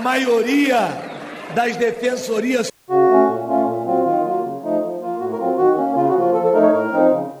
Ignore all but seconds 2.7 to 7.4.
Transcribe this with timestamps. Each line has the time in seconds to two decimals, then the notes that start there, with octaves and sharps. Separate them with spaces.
2.90 C#3 F#4
3.09 A3 C#4
3.28 A#2
3.48 A3 C#4 F4
3.67 A#2
3.85 F#3 C4 F4
4.05 D#3 F4
4.24 F#3 A#3 F4
4.43 C#3
4.63 F3 A3 D#4
4.82 F3
5.01 A#3 F4
5.20 A2 F#4
5.33 A#4
5.39 F#3 C4 F4
5.58 D#3 F#4
5.77 A#3 C#4
5.96 C#3 F4
6.09 F#4
6.15 F3 A#3 F4
6.34 F3 A4
6.45 A4
6.53 A3 D#4 A#4
6.63 C#5
6.72 A2 A#4
6.92 F3 C4 D#4
7.11 C#3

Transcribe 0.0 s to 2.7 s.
maioria das defensorias